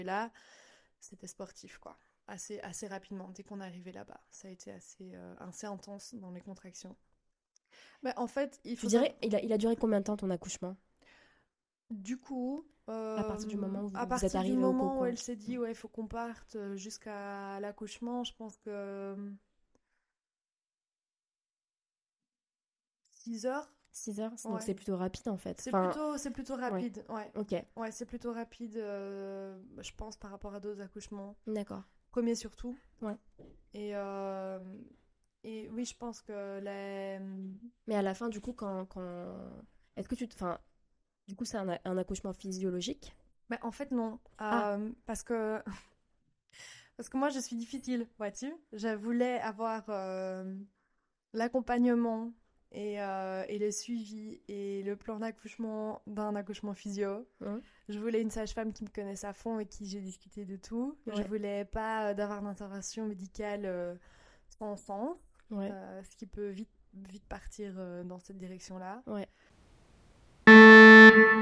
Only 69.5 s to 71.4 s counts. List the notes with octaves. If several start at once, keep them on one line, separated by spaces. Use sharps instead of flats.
A3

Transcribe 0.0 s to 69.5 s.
là, c'était sportif, quoi. Assez, assez rapidement, dès qu'on arrivé là-bas. Ça a été assez, euh, assez intense dans les contractions. Mais en fait, il faut dirais, il a, il a duré combien de temps ton accouchement? Du coup, euh, À partir du moment où vous- à vous partir êtes du arrivé moment où elle s'est dit ouais, il faut qu'on parte euh, jusqu'à l'accouchement, je pense que 6 heures. 6 heures Donc c'est plutôt rapide en fait. C'est Enfin, plutôt c'est plutôt rapide. Ouais. Ok, Ouais, c'est plutôt rapide euh, je pense par rapport à d'autres accouchements. d'accord. Premier surtout. Ouais. Et euh, et oui, je pense que les Mais à la fin, du coup, quand... quand... Est-ce que tu te... Enfin, du coup, c'est un, un accouchement physiologique? Mais en fait, non. Ah. Euh, parce que... parce que moi, je suis difficile, vois-tu. Je voulais avoir l'accompagnement et, euh, et le suivi et le plan d'accouchement d'un accouchement physio. Mhm. Je voulais une sage-femme qui me connaisse à fond et qui j'ai discuté de tout. Je Ouais. voulais pas euh, d'avoir d'intervention médicale euh, sans sens, Ouais. euh, ce qui peut vite, vite partir dans cette direction-là. Ouais.